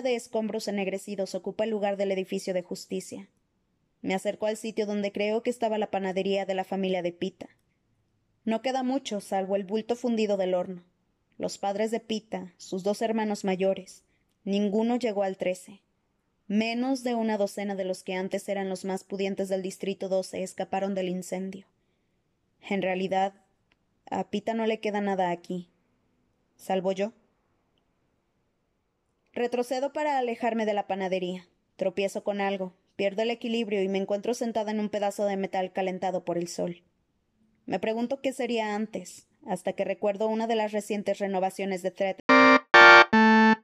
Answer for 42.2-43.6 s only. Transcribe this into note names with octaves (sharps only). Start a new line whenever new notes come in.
C4 A#4 D5
F4 A#4 D5 G5 A5 C#6
A3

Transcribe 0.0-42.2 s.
de escombros ennegrecidos ocupa el lugar del edificio de justicia. Me acerco al sitio donde creo que estaba la panadería de la familia de Pita. No queda mucho, salvo el bulto fundido del horno. Los padres de Pita, sus dos hermanos mayores, ninguno llegó al trece. Menos de una docena de los que antes eran los más pudientes del Distrito 12 escaparon del incendio. En realidad, a Pita no le queda nada aquí. Salvo yo. Retrocedo para alejarme de la panadería. Tropiezo con algo, pierdo el equilibrio y me encuentro sentada en un pedazo de metal calentado por el sol. Me pregunto qué sería antes, hasta que recuerdo una de las recientes renovaciones de Thread